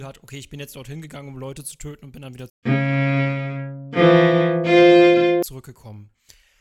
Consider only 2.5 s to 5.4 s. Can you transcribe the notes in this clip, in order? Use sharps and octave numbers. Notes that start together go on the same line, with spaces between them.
C#3
E3 F3
F4 C5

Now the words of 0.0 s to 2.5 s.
hat, okay, ich bin jetzt dorthin gegangen, um Leute zu töten und bin dann wieder